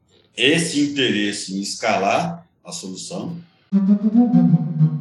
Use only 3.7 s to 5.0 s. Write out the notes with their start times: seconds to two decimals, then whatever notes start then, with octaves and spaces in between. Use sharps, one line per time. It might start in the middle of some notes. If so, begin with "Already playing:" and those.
3.72 G3
3.87 G#3
4.02 A3
4.13 A#3
4.18 B3
4.33 F3
4.48 D#3
4.79 D#3